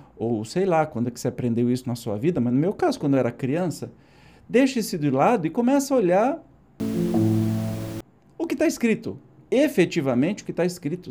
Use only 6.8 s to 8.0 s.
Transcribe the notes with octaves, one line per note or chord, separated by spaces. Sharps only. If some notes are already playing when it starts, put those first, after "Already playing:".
Already playing: A2 A3 C#4
F3
A2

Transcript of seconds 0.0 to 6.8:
ou sei lá, quando é que você aprendeu isso na sua vida, mas no meu caso, quando eu era criança, deixa isso de lado e começa a olhar